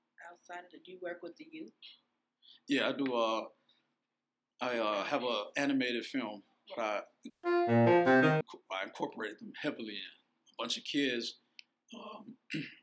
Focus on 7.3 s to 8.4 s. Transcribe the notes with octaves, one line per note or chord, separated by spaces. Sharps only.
F4
A#2
F3
C3
D#3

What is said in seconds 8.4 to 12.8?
I incorporated them heavily in a bunch of kids um,